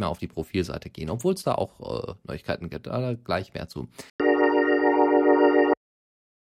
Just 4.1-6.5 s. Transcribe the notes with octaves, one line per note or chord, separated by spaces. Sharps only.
D4 F#4 G#4 A#4 A#5